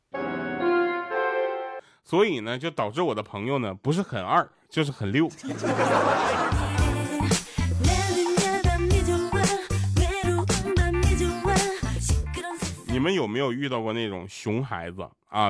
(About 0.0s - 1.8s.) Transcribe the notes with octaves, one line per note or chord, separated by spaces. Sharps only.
E2 G#2 C3 F#3 C#4 C#5
F4
F#4 G4 A4 C5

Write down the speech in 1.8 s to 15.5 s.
所以呢，就导致我的朋友呢不是很二，就是很六。你们有没有遇到过那种熊孩子啊？